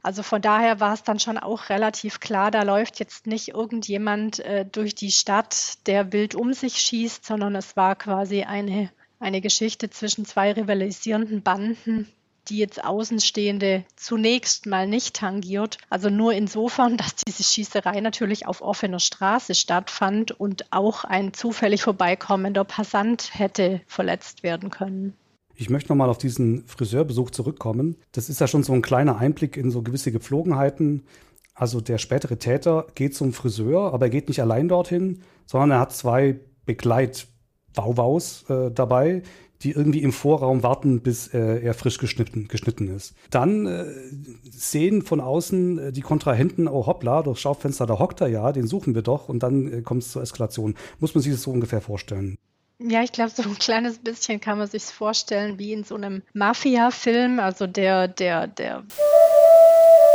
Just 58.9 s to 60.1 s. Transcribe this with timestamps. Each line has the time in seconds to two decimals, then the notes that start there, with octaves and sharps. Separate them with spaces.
58.99 D5
59.13 E5
59.26 D5
59.41 E5
59.98 D5